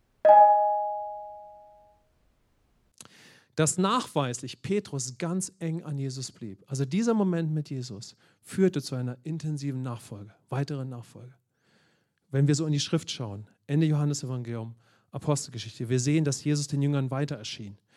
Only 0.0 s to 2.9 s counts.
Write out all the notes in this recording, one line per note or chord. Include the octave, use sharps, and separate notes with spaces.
D#5 G#5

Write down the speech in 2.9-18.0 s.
dass nachweislich Petrus ganz eng an Jesus blieb. Also dieser Moment mit Jesus führte zu einer intensiven Nachfolge, weiteren Nachfolge wenn wir so in die Schrift schauen, Ende Johannesevangelium, Apostelgeschichte, wir sehen, dass Jesus den Jüngern weiter erschien,